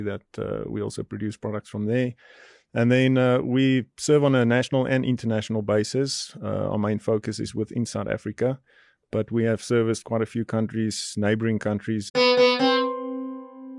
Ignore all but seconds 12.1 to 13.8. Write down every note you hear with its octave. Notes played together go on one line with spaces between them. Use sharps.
B3
B3
C4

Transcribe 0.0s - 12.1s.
that uh, we also produce products from there. And then uh, we serve on a national and international basis. Uh, our main focus is within South Africa, but we have serviced quite a few countries, neighboring countries